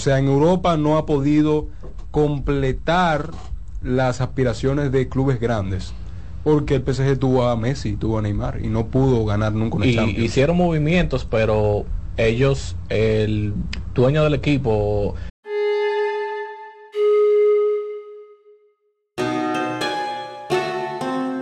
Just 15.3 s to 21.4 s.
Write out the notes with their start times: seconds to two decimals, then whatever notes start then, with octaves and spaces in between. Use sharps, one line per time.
15.47 G#4 A5
16.94 G#4
19.18 B2 D#4
19.54 C5
19.81 B4 D5 G#5
20.50 A3 F#4 A4 E5
21.01 C4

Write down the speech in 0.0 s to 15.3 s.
sea, en Europa no ha podido completar las aspiraciones de clubes grandes. Porque el PSG tuvo a Messi, tuvo a Neymar y no pudo ganar nunca una Y Champions. hicieron movimientos, pero ellos, el dueño del equipo,